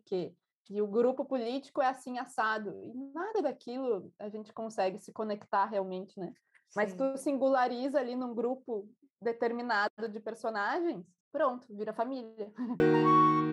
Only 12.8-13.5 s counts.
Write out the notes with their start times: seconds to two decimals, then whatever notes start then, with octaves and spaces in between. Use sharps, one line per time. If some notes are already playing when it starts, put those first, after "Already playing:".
Already playing: D#3 A#3 F#4
12.94 A#5
13.04 C#6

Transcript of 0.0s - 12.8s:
o quê, e o grupo político é assim assado, e nada daquilo a gente consegue se conectar realmente, né? Sim. Mas tu singulariza ali num grupo determinado de personagens, pronto, vira família.